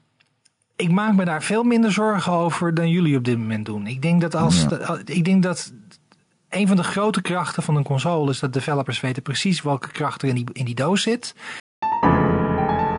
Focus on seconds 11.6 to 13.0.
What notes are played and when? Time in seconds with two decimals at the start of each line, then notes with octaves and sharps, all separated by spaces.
11.82 A5
11.92 A#5
12.03 F1 E2 C#3 F3 G#3 B5
12.58 G5
12.69 G#5
12.79 A5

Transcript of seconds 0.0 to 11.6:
Ik maak me daar veel minder zorgen over dan jullie op dit moment doen. Ik denk dat als. Ja. Ik denk dat. Een van de grote krachten van een console is dat developers weten precies welke kracht er in die, in die doos zit.